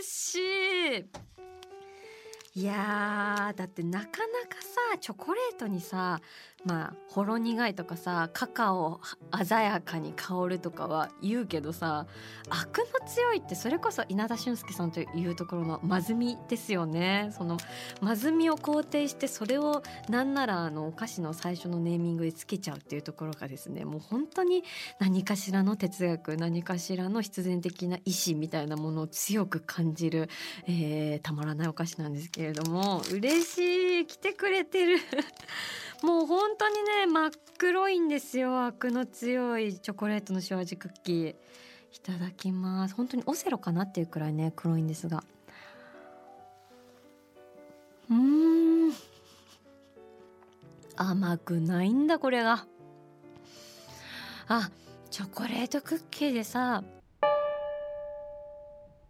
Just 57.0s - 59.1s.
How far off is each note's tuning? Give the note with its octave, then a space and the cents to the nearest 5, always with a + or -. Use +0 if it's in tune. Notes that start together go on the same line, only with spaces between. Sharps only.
D5 +0 G#5 +40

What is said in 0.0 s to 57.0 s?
嬉しいいやだってなかなかさチョコレートにさまあほろ苦いとかさカカオ鮮やかに香るとかは言うけどさアクの強いってそれこそ稲田俊介さんというところのまずみですよね。そのまずみを肯定してそれをなんならあのお菓子の最初のネーミングでつけちゃうっていうところがですねもう本当に何かしらの哲学何かしらの必然的な意志みたいなものを強く感じる、えー、たまらないお菓子なんですけれどれども嬉しい来てくれてる。もう本当にね真っ黒いんですよ。アクの強いチョコレートの塩味クッキー。いただきます。本当にオセロかなっていうくらいね黒いんですが。うん。甘くないんだこれが。あチョコレートクッキーでさ